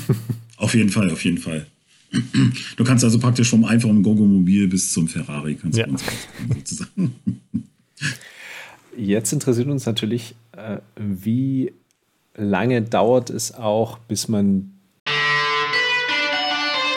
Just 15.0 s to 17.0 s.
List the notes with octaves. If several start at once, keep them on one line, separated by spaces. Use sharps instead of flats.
D3
B4
D4
F#5
D4
C5